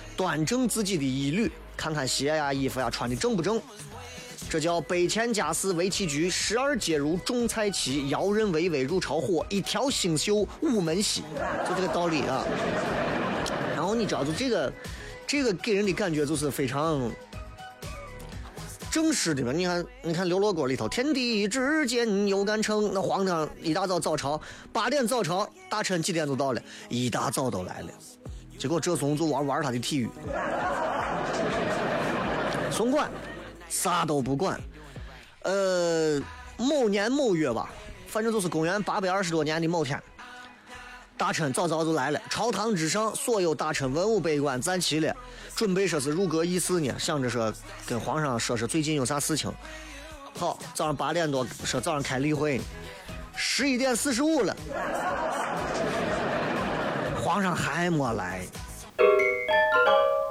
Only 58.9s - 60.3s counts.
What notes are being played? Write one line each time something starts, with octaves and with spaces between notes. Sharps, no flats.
G4 G#4 A#4 B4 D#5
C7 C#7
D#5 A5 A6
B4 C6 F6
C#5 D#5 G#5 C6 D6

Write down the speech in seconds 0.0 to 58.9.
端正自己的衣履，看看鞋呀、衣服呀穿的正不正。这叫杯前家事围棋局，十二阶如种菜畦，摇刃巍巍入朝火，一条星宿午门西，就这个道理啊。然后你知道，就这个，这个给人的感觉就是非常。正式的嘛，你看，你看刘罗锅里头，天地之间有杆秤。那皇上一大早早朝，八点早朝，大臣几点就到了，一大早都来了。结果这怂就玩玩他的体育，怂管啥都不管。呃，某年某月吧，反正就是公元八百二十多年的某天。大臣早早就来了，朝堂之上，所有大臣文武百官站齐了，准备说是入阁议事呢，想着说跟皇上说说最近有啥事情。好，早上八点多说早上开例会，十一点四十五了，皇上还没来。